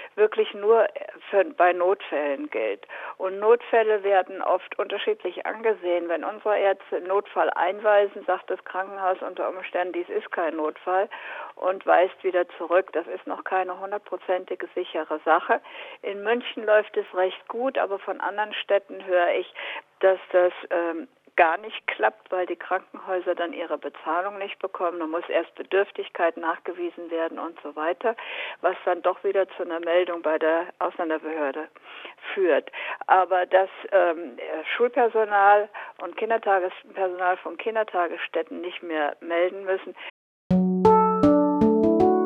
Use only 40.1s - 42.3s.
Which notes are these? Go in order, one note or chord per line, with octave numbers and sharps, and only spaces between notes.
F#3
A4
D4
A3
E4
F#4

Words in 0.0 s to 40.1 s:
wirklich nur für, bei Notfällen gilt. Und Notfälle werden oft unterschiedlich angesehen. Wenn unsere Ärzte Notfall einweisen, sagt das Krankenhaus, Krankenhaus unter Umständen, dies ist kein Notfall und weist wieder zurück. Das ist noch keine hundertprozentige sichere Sache. In München läuft es recht gut, aber von anderen Städten höre ich, dass das ähm, gar nicht klappt, weil die Krankenhäuser dann ihre Bezahlung nicht bekommen. Da muss erst Bedürftigkeit nachgewiesen werden und so weiter, was dann doch wieder zu einer Meldung bei der Ausländerbehörde führt. Aber das ähm, Schulpersonal und Kindertagespersonal von Kindertagesstätten nicht mehr melden müssen,